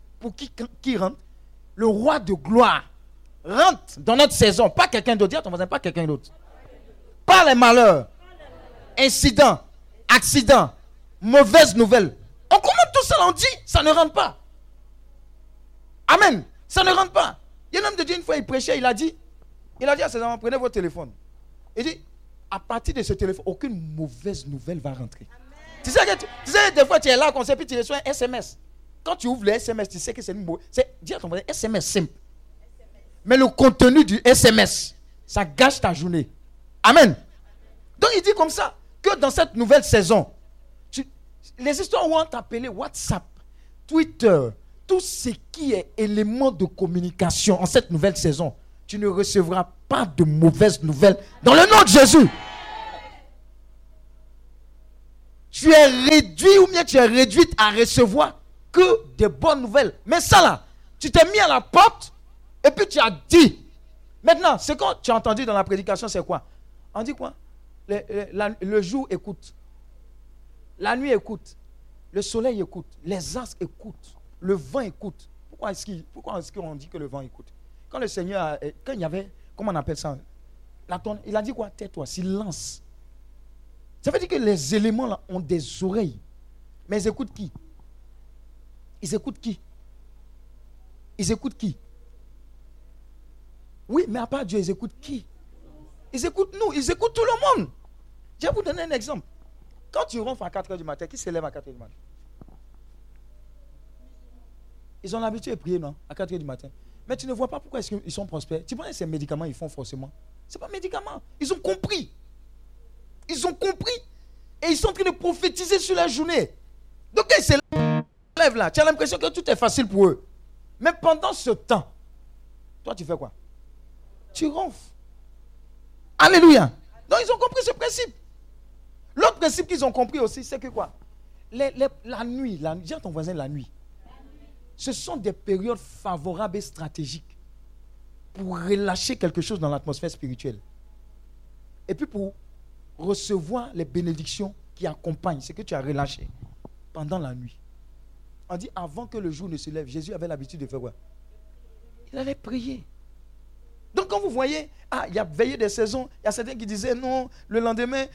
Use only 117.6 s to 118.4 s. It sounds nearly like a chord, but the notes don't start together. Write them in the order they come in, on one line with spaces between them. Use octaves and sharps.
D#4 D#3 A#3